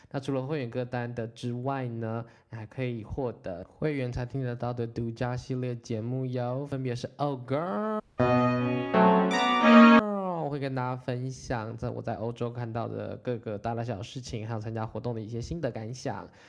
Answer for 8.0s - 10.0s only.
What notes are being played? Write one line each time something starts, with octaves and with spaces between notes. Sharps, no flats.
B2 D#5
C#4
F#3 A3 C4
B3 A#5 D6
A#3 C#4 D#4 D#5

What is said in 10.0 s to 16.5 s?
我会跟大家分享在我在欧洲看到的各个大大小小事情，还有参加活动的一些心得感想，